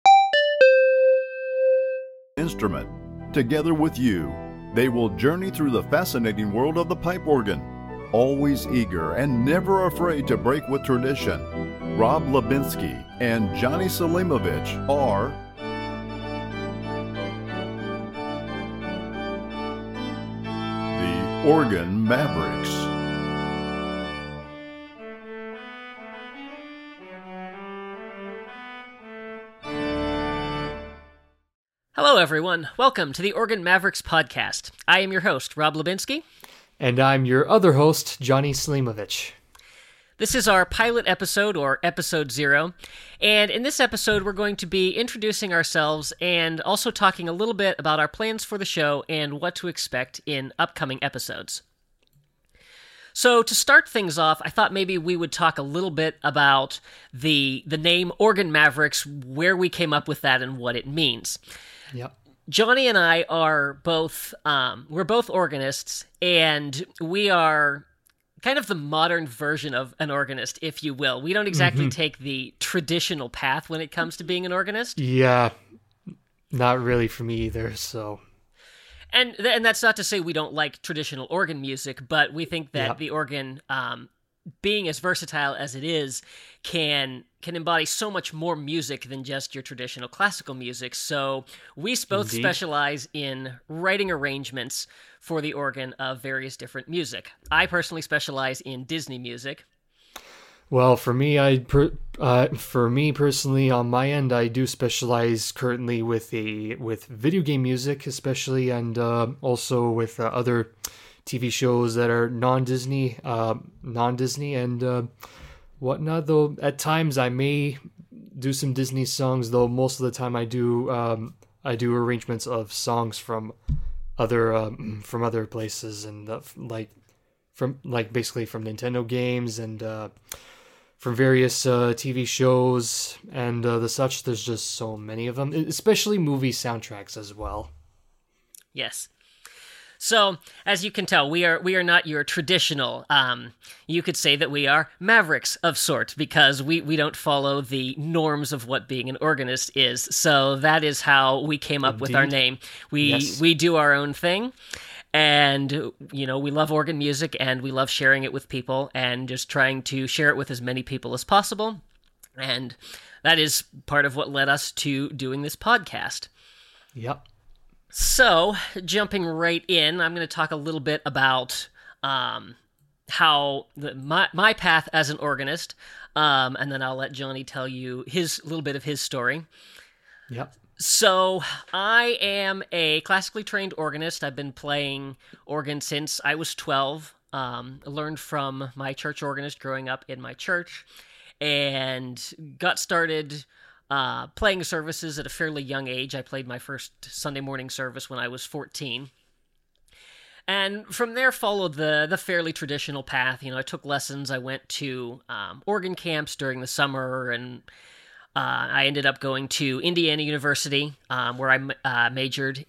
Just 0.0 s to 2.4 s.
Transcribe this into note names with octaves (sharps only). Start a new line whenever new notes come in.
G5
D5
C5